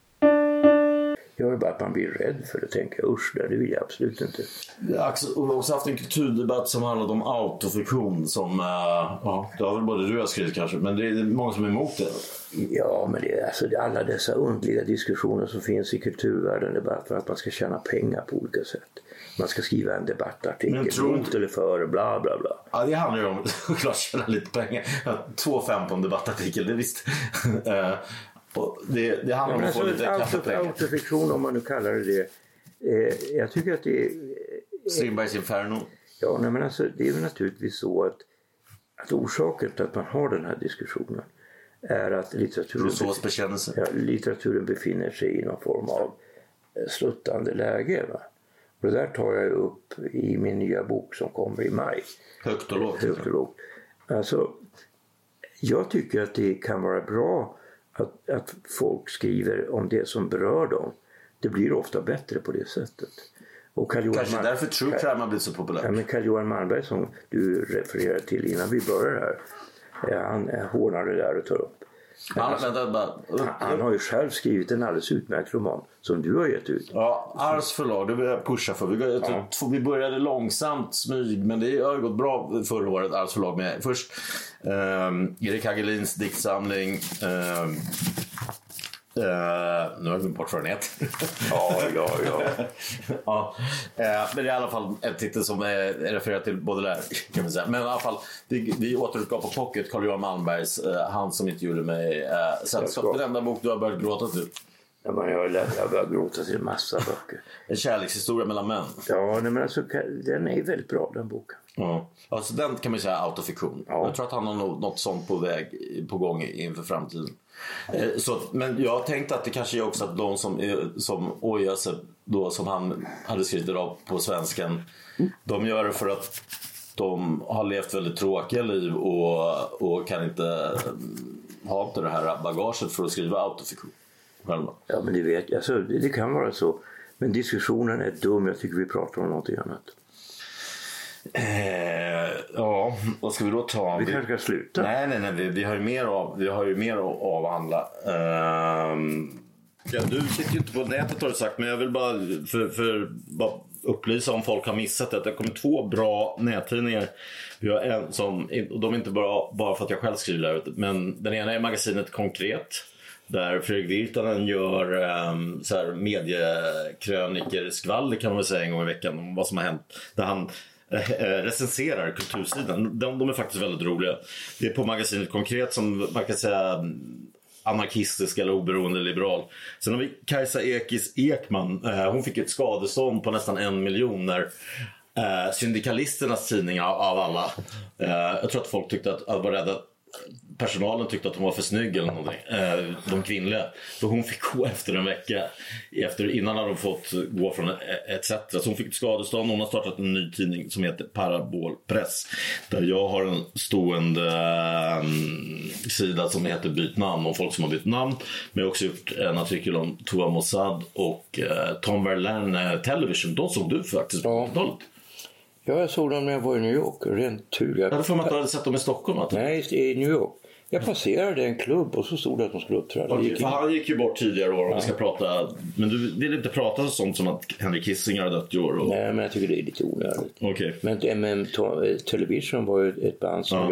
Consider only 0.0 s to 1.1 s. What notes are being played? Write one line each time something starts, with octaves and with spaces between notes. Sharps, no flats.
D4
D4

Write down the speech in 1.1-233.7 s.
gör bara att man blir rädd för det. Tänker usch, det vill jag absolut inte. Jag har också- haft en kulturdebatt som handlade om autofiktion. Som, eh, ja, det har väl både du och jag skrivit kanske, men det är många som är emot det. Ja, men det är alltså det är alla dessa underliga diskussioner som finns i kulturvärlden. Debatt för att man ska tjäna pengar på olika sätt. Man ska skriva en debattartikel, Men tror mot eller för, bla bla bla. Ja, det handlar ju om såklart tjäna lite pengar. Ja, 2,5 på en debattartikel, det visst. Eh, det, det handlar Ja, om att få alltså, lite auto, kaffepengar. autofiktion, om man nu kallar det det. Eh, jag tycker att det är... Strindbergs Inferno. Ja, nej, men alltså, det är väl naturligtvis så att, att orsaken till att man har den här diskussionen är att litteraturen, ja, litteraturen befinner sig i någon form av eh, sluttande läge. Va? Och det där tar jag upp i min nya bok som kommer i maj. Högt och lågt. Högt och lågt. Alltså, jag tycker att det kan vara bra att, att folk skriver om det som berör dem. Det blir ofta bättre på det sättet. Och Carl Kanske Mal- därför true crime har blivit så populärt. Ja, men Carl-Johan Malmberg som du refererade till innan vi började här. Eh, Han eh, hånar det där och tar upp. Han, vänta, bara. Han har ju själv skrivit en alldeles utmärkt roman som du har gett ut. Ja, Ars förlag, det vill jag pusha för. Vi, två- vi började långsamt, smyg, men det har gått bra förra året, Ars förlag. Med först um, Erik Hagelins diktsamling. ehm, eh, nu har jag glömt bort vad den heter. Ja, ja, ja. ja, eh, men det är i alla fall en titel som är refererar till både där kan man säga. Men i alla fall, vi, vi återutgav på Pocket Carl-Johan Malmbergs eh, Han som inte gjorde mig eh, sällskap. Den enda bok du har börjat gråta till. ja men jag har jag börjat gråta till en massa böcker. En kärlekshistoria mellan män. Ja, nej, men alltså, den är väldigt bra den boken. Ja. Alltså den kan man säga är autofiktion. Ja. Jag tror att han har något sånt på väg, på gång inför framtiden. Eh, så, men jag tänkte att det kanske är också att de som, som ojar sig då som han hade skrivit idag på svenskan. De gör det för att de har levt väldigt tråkiga liv och, och kan inte eh, ha inte det här bagaget för att skriva autofiktion själva. Ja, men det vet jag. Alltså, det, det kan vara så. Men diskussionen är dum. Jag tycker vi pratar om någonting annat. Eh, ja, vad ska vi då ta? Vi kanske ska sluta. Nej, nej, nej. Vi, vi har ju mer, av, vi har ju mer att avhandla. Ehm, ja, du sitter ju inte på nätet har du sagt, men jag vill bara, för, för, bara upplysa om folk har missat det. att Det har kommit två bra nättidningar. Vi har en som, och de är inte bara, bara för att jag själv skriver där, men den ena är magasinet Konkret. Där Fredrik Virtanen gör um, så här mediekröniker, skvaller kan man väl säga en gång i veckan om vad som har hänt. Där han Eh, recenserar kultursidan. De, de är faktiskt väldigt roliga. Det är på magasinet Konkret som man kan säga mm, anarkistisk eller oberoende liberal. Sen har vi Kajsa Ekis Ekman. Eh, hon fick ett skadestånd på nästan en miljon när eh, syndikalisternas tidning av, alla. Jag tror att folk tyckte att, att var rädda personalen tyckte att hon var för snygg eller någonting. Eh, de kvinnliga. Så hon fick gå efter en vecka. Efter, innan hade hon fått gå från ETC. Så hon fick skadestånd. Hon har startat en ny tidning som heter Parabolpress. Där jag har en stående um, sida som heter Byt namn. Om folk som har bytt namn. Men jag har också gjort en artikel om Tova Mossad och uh, Tom Verlaine Television. De såg du faktiskt på ja. Ja, jag såg dem när jag var i New York. Rent tur. Jag hade för mig att du hade sett dem i Stockholm. Att... Nej, i New York. Jag passerade en klubb och så stod det att de skulle uppträda. Okay, för han gick ju bort tidigare år om ja. vi ska prata. Men du vill inte prata om sånt som att Henry Kissinger har dött i år? Och... Nej, men jag tycker det är lite onödigt. Okay. Men MM Television var ju ett band som ja.